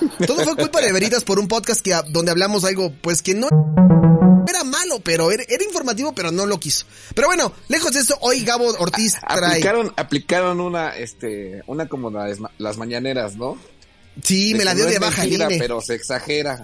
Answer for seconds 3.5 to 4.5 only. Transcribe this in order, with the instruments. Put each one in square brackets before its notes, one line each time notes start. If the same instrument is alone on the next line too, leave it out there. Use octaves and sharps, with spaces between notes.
[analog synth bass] D#3
F#3
E3
E3
F#3